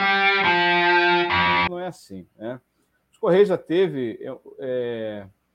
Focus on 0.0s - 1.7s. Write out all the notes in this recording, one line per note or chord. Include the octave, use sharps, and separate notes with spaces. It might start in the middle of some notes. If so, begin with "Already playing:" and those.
Already playing: G3
F3
F2